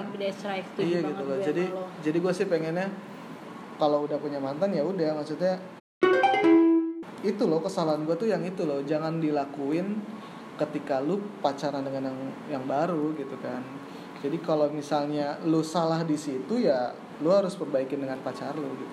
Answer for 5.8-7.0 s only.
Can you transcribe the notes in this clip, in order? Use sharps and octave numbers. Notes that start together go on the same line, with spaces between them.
F#4
C5
G5
G#4
E4